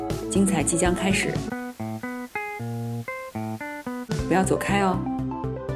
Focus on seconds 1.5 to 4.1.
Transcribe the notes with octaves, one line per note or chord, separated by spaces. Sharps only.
B3
A2
B3
G#4
A#2
C5
A2
D4
B3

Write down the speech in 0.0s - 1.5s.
精彩即将开始，